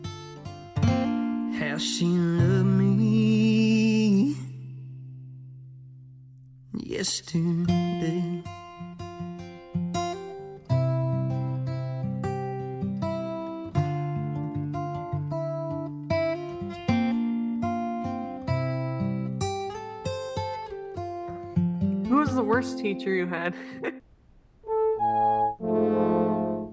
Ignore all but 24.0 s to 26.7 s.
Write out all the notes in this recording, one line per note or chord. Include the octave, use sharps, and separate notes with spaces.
A4
A2 G#5
G#2 F3 A3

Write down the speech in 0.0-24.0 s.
how she loved me yesterday. Teacher you had?